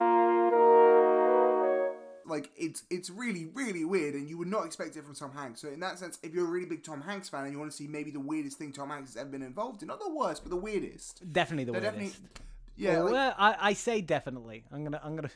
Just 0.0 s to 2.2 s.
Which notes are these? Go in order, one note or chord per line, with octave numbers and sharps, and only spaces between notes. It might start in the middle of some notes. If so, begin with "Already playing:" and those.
Already playing: A#3 F4 A#4
A#3 D#4 F#4 A#4
B4
C#5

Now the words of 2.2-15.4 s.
Like it's it's really really weird, and you would not expect it from Tom Hanks. So in that sense, if you're a really big Tom Hanks fan and you want to see maybe the weirdest thing Tom Hanks has ever been involved in, not the worst, but the weirdest, Definitely the they're weirdest. definitely yeah. Well, like- I, I say definitely. I'm gonna, I'm gonna.